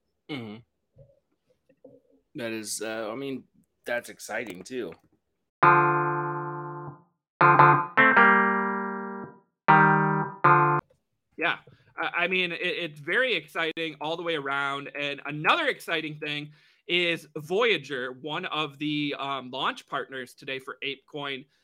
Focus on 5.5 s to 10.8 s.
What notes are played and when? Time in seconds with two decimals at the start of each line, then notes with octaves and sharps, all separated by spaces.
5.63 D3 F3
7.41 D3 F3
7.59 D3 F3
7.97 A3 C4
8.17 G3 A#3
9.68 D#3 G3
10.44 D3 F3